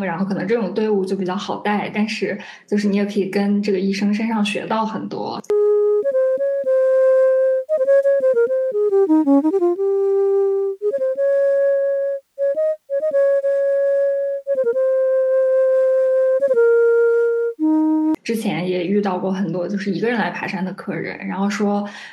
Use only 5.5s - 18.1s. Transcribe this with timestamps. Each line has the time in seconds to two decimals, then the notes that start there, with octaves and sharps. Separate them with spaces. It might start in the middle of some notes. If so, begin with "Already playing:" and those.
Already playing: G#4
6.04 C#5
6.13 C5
6.39 C#5
6.65 C5
7.69 D#5
7.79 C5
7.86 C#5
8.04 C#5
8.21 C5
8.35 A#4
8.48 C5
8.73 G#4
8.91 G4
9.08 D#4
9.25 C#4
9.43 D#4
9.52 G4
9.60 F4
9.77 G4
10.82 G#4
10.92 C#5
10.99 C5
11.17 C#5
12.39 C#5
12.56 D#5
12.90 C#5
13.01 D#5
13.12 C#5
13.43 C#5
14.47 C#5
14.56 C5
14.65 A#4
14.74 C5
16.41 C#5
16.49 C5
16.55 A#4
17.60 D#4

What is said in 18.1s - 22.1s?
之前也遇到过很多就是一个人来爬山的客人，然后说。